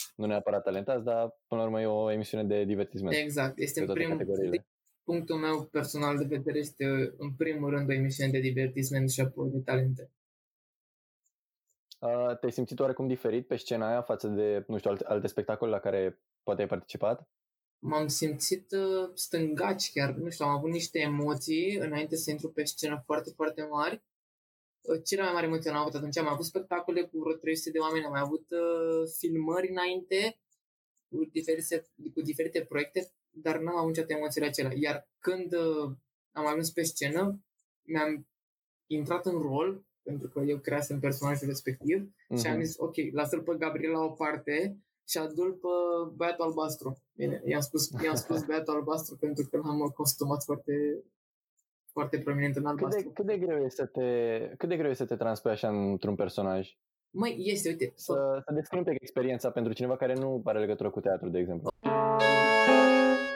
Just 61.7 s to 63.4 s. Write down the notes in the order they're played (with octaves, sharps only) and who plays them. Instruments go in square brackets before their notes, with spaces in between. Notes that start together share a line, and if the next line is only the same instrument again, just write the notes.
[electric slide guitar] C#3 [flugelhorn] A3
[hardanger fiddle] C#5
[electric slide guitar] C4 G#4